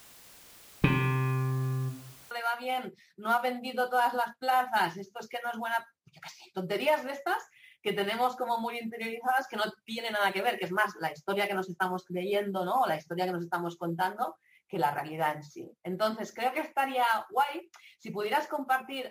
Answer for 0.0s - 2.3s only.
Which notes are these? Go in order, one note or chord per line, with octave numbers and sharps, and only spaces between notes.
C3